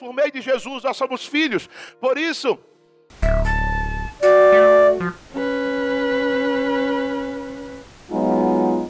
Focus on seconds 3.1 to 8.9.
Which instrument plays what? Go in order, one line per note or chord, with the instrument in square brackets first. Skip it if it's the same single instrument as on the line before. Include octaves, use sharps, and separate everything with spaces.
[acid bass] D1 [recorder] E5
[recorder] A5
[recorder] F#4 [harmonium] D5
[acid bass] A3
F3
[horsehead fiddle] C#4 B4
[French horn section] F#3 G#3 B3 D#4 F4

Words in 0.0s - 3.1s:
por meio de Jesus, nós somos filhos. Por isso,